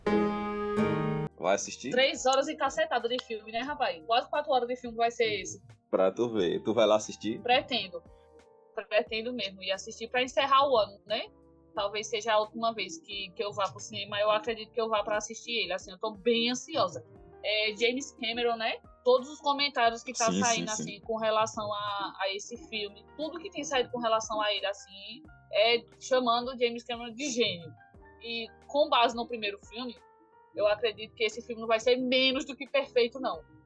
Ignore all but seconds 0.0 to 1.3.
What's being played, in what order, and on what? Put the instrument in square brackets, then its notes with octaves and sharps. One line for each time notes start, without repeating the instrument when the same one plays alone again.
[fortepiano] G#3 [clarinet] G#4
[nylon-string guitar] D#3 G3 A3